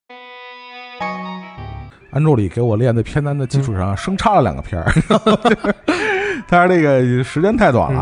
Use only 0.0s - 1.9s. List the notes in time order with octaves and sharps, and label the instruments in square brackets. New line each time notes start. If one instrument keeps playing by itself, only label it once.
[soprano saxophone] B3
[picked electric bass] F#3 [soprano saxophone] D#5 [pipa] G#5 C#6
[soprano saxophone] A#5
E4
[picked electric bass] C#2 G#2 B3 [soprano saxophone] G4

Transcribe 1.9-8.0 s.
安助理给我练的片单的基础上，生插了两个片儿，但是这个时间太短了嗯。